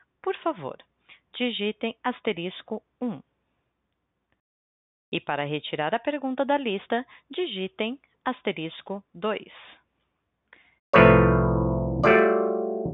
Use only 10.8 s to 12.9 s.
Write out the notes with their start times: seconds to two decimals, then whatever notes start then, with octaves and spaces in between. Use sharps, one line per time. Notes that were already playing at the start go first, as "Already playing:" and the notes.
10.93 C2 A2 F3 A3 B4 C#5
12.04 F#3 G3 A3 F4 D5